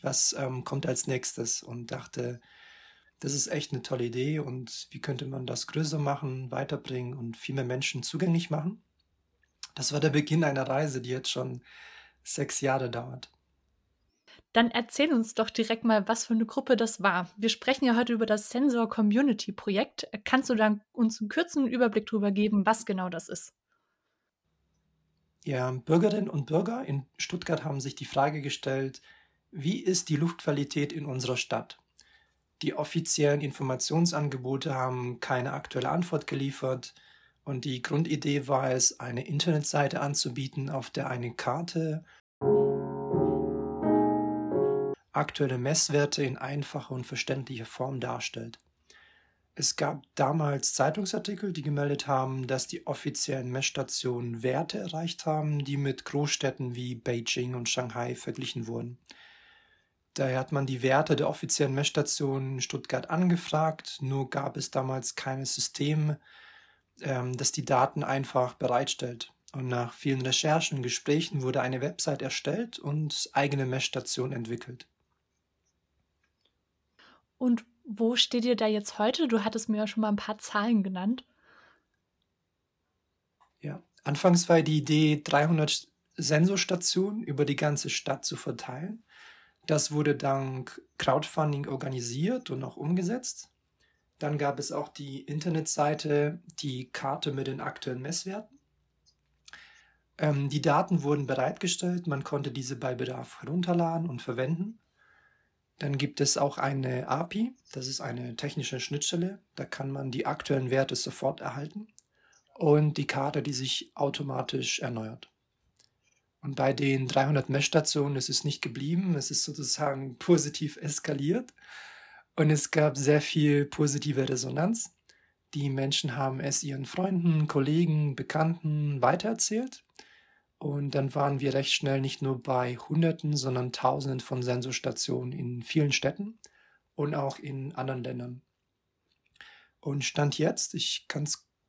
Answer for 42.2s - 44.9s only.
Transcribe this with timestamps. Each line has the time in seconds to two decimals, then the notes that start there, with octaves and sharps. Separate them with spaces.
42.41 C#2 C#3 F#3 A3
43.11 D#2 C#3 F#3
43.81 B2 A3 D#4 G#4
44.51 C#3 F#3 C#4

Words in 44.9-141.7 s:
aktuelle Messwerte in einfacher und verständlicher Form darstellt. Es gab damals Zeitungsartikel, die gemeldet haben, dass die offiziellen Messstationen Werte erreicht haben, die mit Großstädten wie Beijing und Shanghai verglichen wurden. Daher hat man die Werte der offiziellen Messstationen in Stuttgart angefragt, nur gab es damals kein System, ähm, das die Daten einfach bereitstellt. Und nach vielen Recherchen und Gesprächen wurde eine Website erstellt und eigene Messstationen entwickelt. Und wo steht ihr da jetzt heute? Du hattest mir ja schon mal ein paar Zahlen genannt. Ja, anfangs war die Idee, 300 Sensorstationen über die ganze Stadt zu verteilen. Das wurde dank Crowdfunding organisiert und auch umgesetzt. Dann gab es auch die Internetseite, die Karte mit den aktuellen Messwerten. Ähm, die Daten wurden bereitgestellt, man konnte diese bei Bedarf herunterladen und verwenden. Dann gibt es auch eine API, das ist eine technische Schnittstelle, da kann man die aktuellen Werte sofort erhalten und die Karte, die sich automatisch erneuert. Und bei den 300 Messstationen ist es nicht geblieben, es ist sozusagen positiv eskaliert und es gab sehr viel positive Resonanz. Die Menschen haben es ihren Freunden, Kollegen, Bekannten weitererzählt und dann waren wir recht schnell nicht nur bei Hunderten, sondern Tausenden von Sensorstationen in vielen Städten und auch in anderen Ländern. Und Stand jetzt, ich, kann's,